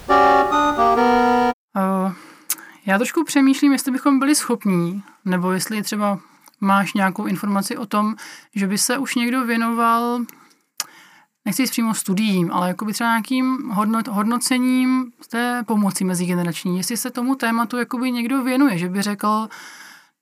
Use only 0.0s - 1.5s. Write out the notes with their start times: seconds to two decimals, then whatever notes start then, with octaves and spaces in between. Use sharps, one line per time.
0.09 C#4 F#4 G4 D5
0.51 D4 D#6
0.78 A#3 G4
0.96 B3 A#4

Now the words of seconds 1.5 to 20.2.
Uh, já trošku přemýšlím, jestli bychom byli schopní, nebo jestli třeba máš nějakou informaci o tom, že by se už někdo věnoval nechci jít přímo studiím, ale jakoby třeba nějakým hodnot, hodnocením té pomoci mezigenerační. Jestli se tomu tématu jakoby někdo věnuje, že by řekl